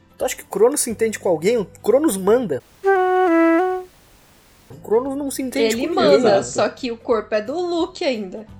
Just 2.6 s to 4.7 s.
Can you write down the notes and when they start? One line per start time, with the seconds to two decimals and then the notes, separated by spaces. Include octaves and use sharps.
2.84 G4
2.96 F#4
3.27 E4
3.59 F#4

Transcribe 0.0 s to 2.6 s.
Tu acha que o Cronos se entende com alguém? O Cronos manda.